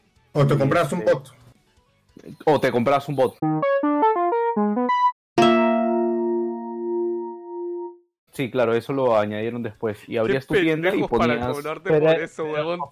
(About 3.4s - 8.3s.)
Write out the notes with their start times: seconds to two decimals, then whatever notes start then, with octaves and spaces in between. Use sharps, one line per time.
3.42 D#3
3.62 C#5
3.83 D4
4.02 A4
4.16 F4
4.32 A#4
4.56 G#3
4.76 B3
4.89 B5
5.38 A#3 F4 E5 A#5